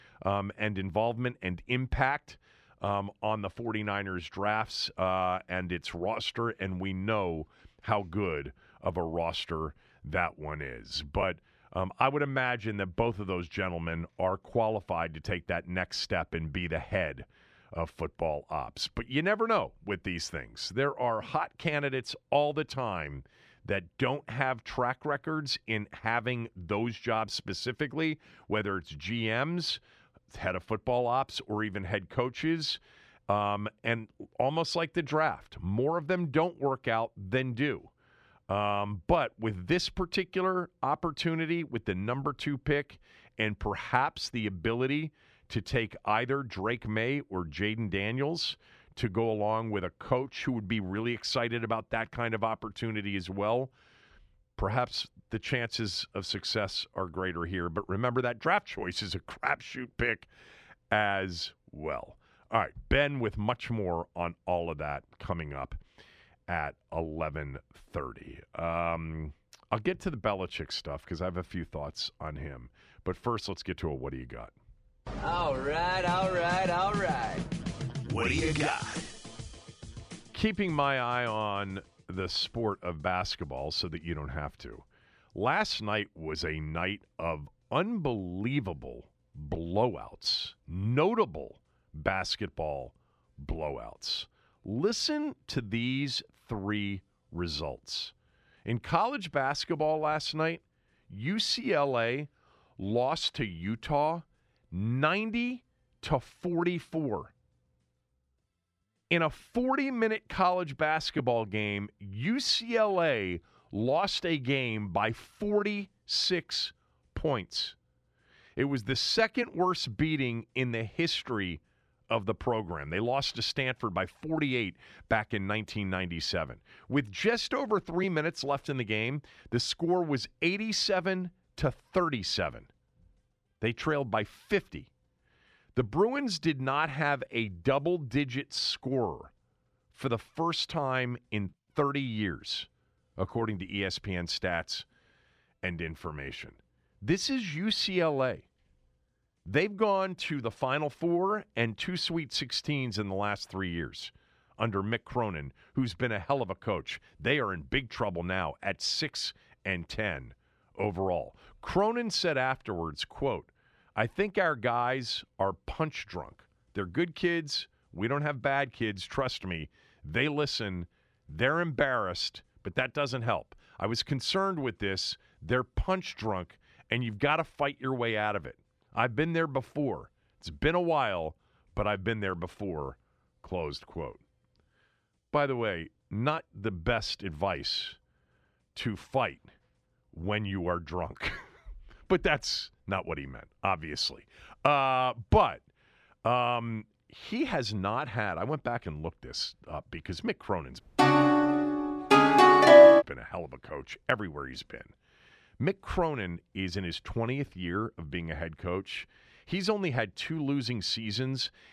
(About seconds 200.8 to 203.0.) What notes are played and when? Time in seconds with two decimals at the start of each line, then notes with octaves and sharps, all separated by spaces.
200.99 C#3 G#3 D4 F#4 F#5
202.10 D3 G#3 C#4 G#4 G#5
202.38 F#4 F#5
202.62 D5
202.67 E4 E5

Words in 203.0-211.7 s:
been a hell of a coach everywhere he's been. Mick Cronin is in his 20th year of being a head coach. He's only had two losing seasons,